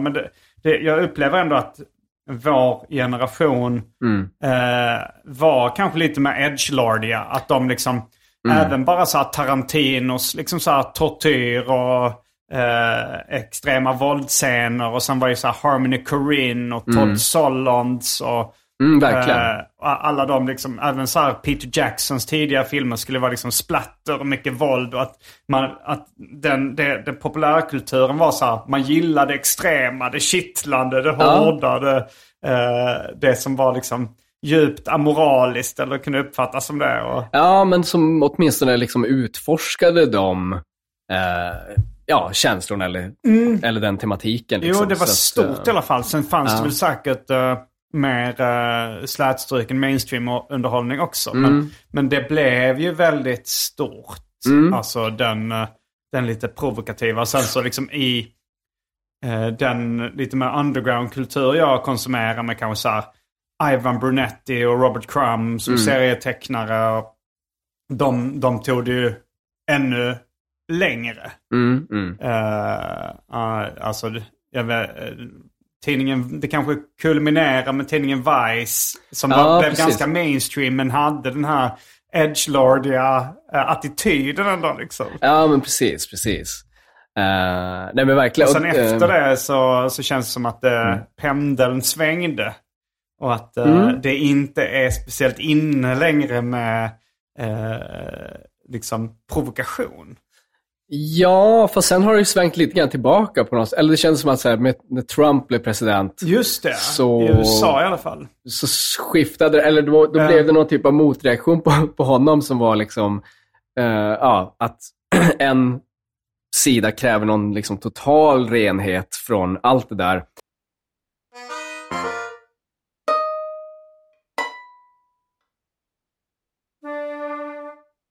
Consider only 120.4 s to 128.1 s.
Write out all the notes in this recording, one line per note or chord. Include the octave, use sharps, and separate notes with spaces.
B3
D#4 B4 D#5
F2 F4 C#5 C6
F4 A#4 B4 D5
D#5
B5
D4